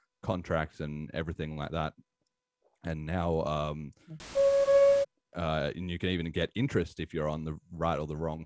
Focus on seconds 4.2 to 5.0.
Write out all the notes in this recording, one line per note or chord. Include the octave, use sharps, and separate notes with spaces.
C#5
C#5